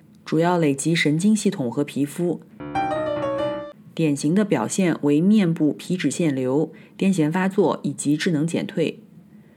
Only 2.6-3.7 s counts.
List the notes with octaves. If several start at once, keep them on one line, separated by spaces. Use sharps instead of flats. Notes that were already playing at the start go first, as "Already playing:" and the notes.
Already playing: D2
B1 G5
B1 D#5
D5
B1
C#5
C2 D5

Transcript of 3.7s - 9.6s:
典型的表现为面部皮脂腺瘤、癫痫发作以及智能减退。